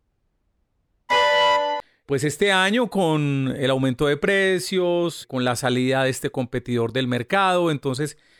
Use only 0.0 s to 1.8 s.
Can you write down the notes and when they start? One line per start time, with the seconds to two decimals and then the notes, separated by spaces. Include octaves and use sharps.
1.10 D4 B4 A5 B5